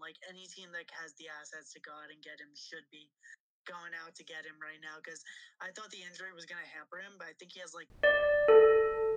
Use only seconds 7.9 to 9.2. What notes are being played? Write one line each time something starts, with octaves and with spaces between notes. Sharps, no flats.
D5
A4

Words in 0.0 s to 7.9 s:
Like any team that has the assets to go out and get him should be going out to get him right now because I thought the injury was going to hamper him, but I think he has like